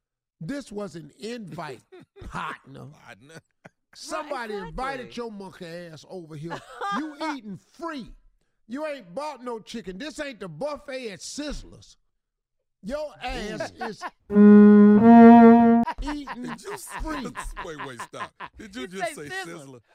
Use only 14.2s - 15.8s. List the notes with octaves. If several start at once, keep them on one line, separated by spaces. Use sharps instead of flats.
G#3
A#3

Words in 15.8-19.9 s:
eating Did you, free. wait, wait, stop. Did you, You just say say Sizzler. Sizzler?